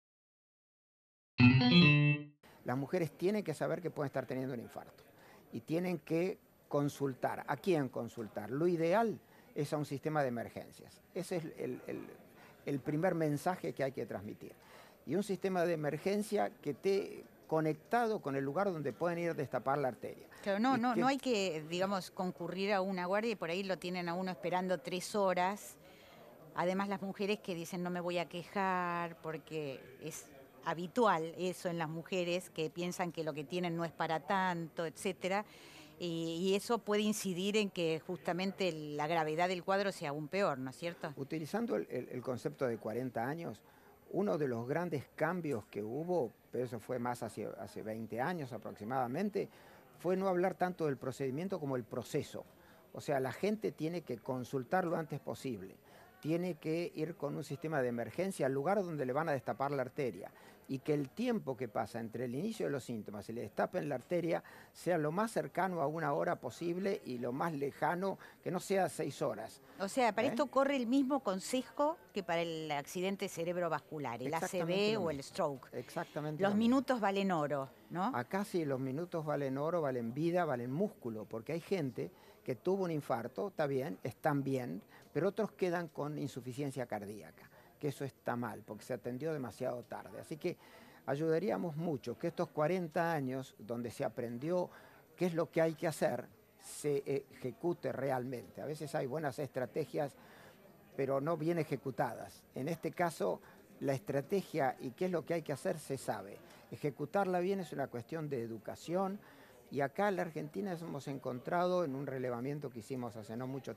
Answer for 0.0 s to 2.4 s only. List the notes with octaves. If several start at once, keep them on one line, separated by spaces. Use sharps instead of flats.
B2
C3
B3
F3
D3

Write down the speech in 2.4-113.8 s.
las mujeres tienen que saber que pueden estar teniendo un infarto y tienen que consultar. ¿A quién consultar? Lo ideal es a un sistema de emergencias. Ese es el, primer mensaje que hay que transmitir. Y un sistema de emergencia que esté conectado con el lugar donde pueden ir a destapar la arteria. Pero no, no, no hay que, digamos, concurrir a una guardia y por ahí lo tienen a uno esperando tres horas. Además las mujeres que dicen no me voy a quejar porque es habitual eso en las mujeres que piensan que lo que tienen no es para tanto, etcétera y, eso puede incidir en que justamente la gravedad del cuadro sea aún peor, ¿no es cierto? Utilizando el, concepto de 40 años, uno de los grandes cambios que hubo, pero eso fue más hace, hace 20 años aproximadamente, fue no hablar tanto del procedimiento como el proceso. O sea, la gente tiene que consultar lo antes posible tiene que ir con un sistema de emergencia al lugar donde le van a destapar la arteria y que el tiempo que pasa entre el inicio de los síntomas y le destapen la arteria sea lo más cercano a una hora posible y lo más lejano, que no sea seis horas. O sea, para ¿Eh? esto corre el mismo consejo que para el accidente cerebrovascular, el ACV o el stroke. Exactamente. Los minutos valen oro, ¿no? Acá sí, los minutos valen oro, valen vida, valen músculo, porque hay gente que tuvo un infarto, está bien, están bien, pero otros quedan con insuficiencia cardíaca, que eso está mal, porque se atendió demasiado tarde. Así que ayudaríamos mucho que estos 40 años donde se aprendió qué es lo que hay que hacer, se ejecute realmente. A veces hay buenas estrategias, pero no bien ejecutadas. En este caso, la estrategia y qué es lo que hay que hacer se sabe. Ejecutarla bien es una cuestión de educación, y acá en la Argentina hemos encontrado en un relevamiento que hicimos hace no mucho